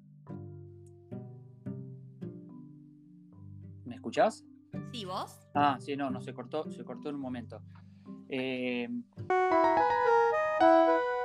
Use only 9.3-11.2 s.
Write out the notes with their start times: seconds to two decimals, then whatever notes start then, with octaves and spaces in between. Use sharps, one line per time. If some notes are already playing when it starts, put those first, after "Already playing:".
Already playing: F#4
9.51 E4 B5
9.64 A#5
9.77 B4 G#5
9.90 A#5
10.05 A#4
10.32 D#5
10.60 E4 F#5
10.87 B4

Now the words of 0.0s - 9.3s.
¿Me escuchás? Sí, vos. Ah, sí, no, no, se cortó, se cortó en un momento. Eh,